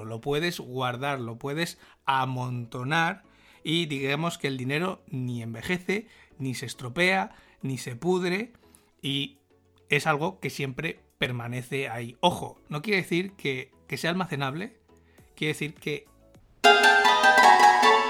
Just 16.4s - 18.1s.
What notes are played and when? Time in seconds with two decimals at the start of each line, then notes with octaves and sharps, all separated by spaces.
16.64 G#4 F5 G5
16.83 G5 A5
17.04 B4 A5 B5
17.08 D#5
17.23 G5 A5
17.38 B5
17.43 F#4 G#5 A#5
17.59 B5
17.63 G#5 A#5
17.82 A4 C#5 A5 B5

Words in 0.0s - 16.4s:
Lo puedes guardar, lo puedes amontonar y digamos que el dinero ni envejece, ni se estropea, ni se pudre y es algo que siempre permanece ahí. Ojo, no quiere decir que, que sea almacenable, quiere decir que